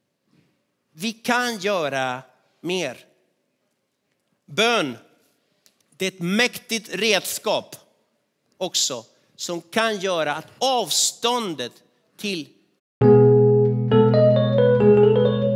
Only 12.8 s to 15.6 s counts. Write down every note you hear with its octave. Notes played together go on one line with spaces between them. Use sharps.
B2 G#3 B3 G#4
B2 G#3 B3 A4
D#5
C#5
B4
B2 G#3 B3 G#4
G#4
A4
B4
C#5